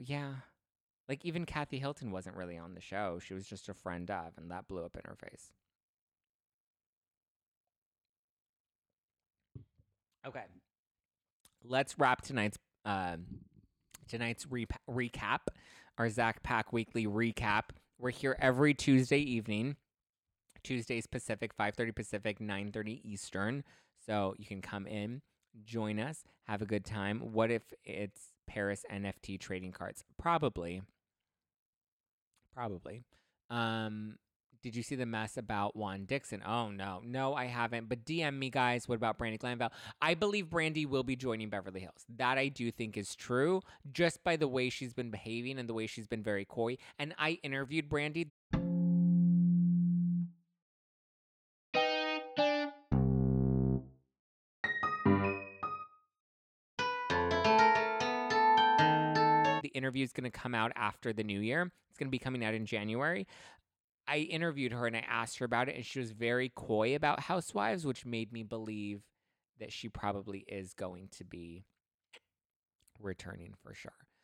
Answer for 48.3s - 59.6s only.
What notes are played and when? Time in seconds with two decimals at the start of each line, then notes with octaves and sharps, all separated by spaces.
48.53 F3 C#4
51.75 D#4 B4 G5
52.39 D4 D5 G#5
52.92 C2
54.64 A#6
54.83 D#6
55.06 G2
55.24 D#7
55.63 D#6
56.79 B4
57.10 F2
57.31 E4
57.44 A3
57.58 A#4
57.75 A3
58.00 B3
58.30 A4
58.57 G5
58.78 D#3
59.15 A4
59.44 C#5